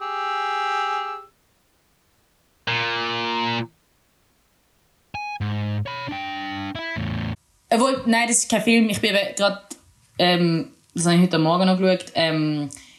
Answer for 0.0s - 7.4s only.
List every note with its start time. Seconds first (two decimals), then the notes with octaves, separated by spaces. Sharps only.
0.02 G4 G#4 E6
2.68 A#2
5.15 G#5
5.41 G#2
5.86 C#5 B5
6.08 D4 G5
6.75 E4 E5
6.96 E2 A2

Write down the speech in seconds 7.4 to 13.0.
obwohl, nein, das ist kein Film. Ich bin eben gerade, ähm, das habe ich heute Morgen noch geschaut, ähm,